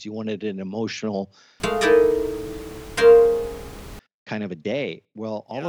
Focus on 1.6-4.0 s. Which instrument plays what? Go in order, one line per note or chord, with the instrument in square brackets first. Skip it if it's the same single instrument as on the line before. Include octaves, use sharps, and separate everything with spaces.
[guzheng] G#3 A3 F5
D#4 E4 A4 A#4 D5 D#5
G#3 C#4 A#4 C5 F5 C6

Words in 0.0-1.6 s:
You wanted an emotional